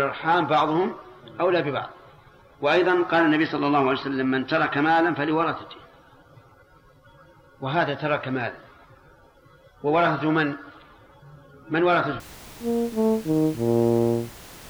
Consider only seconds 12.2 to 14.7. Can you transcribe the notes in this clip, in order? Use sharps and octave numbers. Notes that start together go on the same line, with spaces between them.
A#3
A3
D#3
A#2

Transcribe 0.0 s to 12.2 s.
الأرحام بعضهم أولى ببعض. وأيضا قال النبي صلى الله عليه وسلم من ترك مالا فلورثته. وهذا ترك مالا وورثته من؟ من ورثته